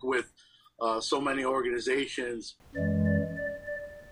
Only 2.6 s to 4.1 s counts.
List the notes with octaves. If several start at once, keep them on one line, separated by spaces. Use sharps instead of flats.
F#2 E3 G#3 D5
D5
D5
D5